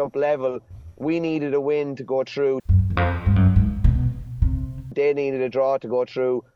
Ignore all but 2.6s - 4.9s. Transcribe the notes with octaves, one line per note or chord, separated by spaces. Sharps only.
F#2
E2
F2
G2
F#2
G2
G#2
B2
C3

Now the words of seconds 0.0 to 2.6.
up level. We needed a win to go through.